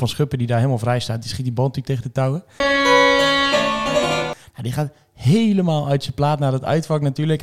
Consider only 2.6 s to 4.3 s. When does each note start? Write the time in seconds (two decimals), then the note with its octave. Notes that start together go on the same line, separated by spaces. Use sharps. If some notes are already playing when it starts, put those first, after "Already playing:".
Already playing: C#4
2.85 B4
3.19 C#5
3.52 A3 D4
3.86 B3 C#4
3.95 D4
4.03 F4
4.10 D4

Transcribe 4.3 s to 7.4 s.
Nou, die gaat helemaal uit zijn plaat naar het uitvak natuurlijk.